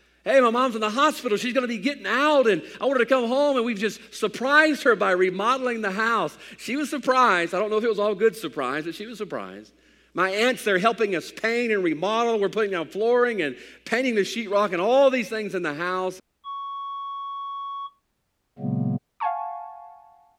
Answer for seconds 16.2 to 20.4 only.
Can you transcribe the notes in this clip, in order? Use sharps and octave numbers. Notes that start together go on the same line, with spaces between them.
C#6
A#2 C#3 F#3 G#3 A#3 B3
F5 F#5 G#5 A5 C#6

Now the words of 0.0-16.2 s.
Hey, my mom's in the hospital. She's going to be getting out, and I want her to come home, and we've just surprised her by remodeling the house. She was surprised. I don't know if it was all good surprise, but she was surprised. My aunts, they're helping us paint and remodel. We're putting down flooring and painting the sheetrock and all these things in the house.